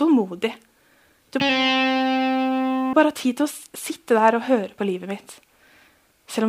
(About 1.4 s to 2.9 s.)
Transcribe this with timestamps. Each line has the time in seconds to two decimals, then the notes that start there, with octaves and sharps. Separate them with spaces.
1.41 C#4
1.49 C4